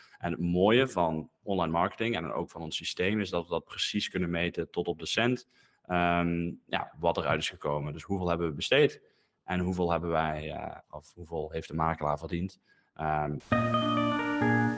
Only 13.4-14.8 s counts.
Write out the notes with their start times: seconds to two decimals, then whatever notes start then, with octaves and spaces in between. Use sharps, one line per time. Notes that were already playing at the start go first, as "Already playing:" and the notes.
13.52 A#2 D#5
13.74 D#5
13.82 D4
13.97 D5
14.12 D4
14.19 A#4
14.41 A#2 G#4